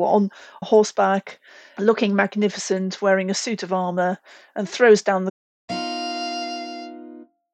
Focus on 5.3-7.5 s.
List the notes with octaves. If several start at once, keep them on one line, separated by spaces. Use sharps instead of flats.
B3 D#4 F4 F5